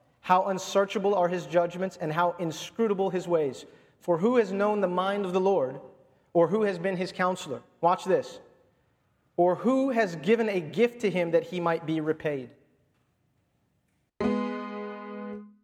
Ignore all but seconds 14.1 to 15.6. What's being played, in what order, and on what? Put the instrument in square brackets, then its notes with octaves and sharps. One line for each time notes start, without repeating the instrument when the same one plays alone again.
[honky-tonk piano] G#3 B3